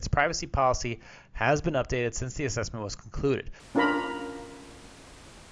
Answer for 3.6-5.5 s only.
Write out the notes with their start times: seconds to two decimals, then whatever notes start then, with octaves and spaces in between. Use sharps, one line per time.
3.75 C#4 D4 F4 A#4 A#5 B5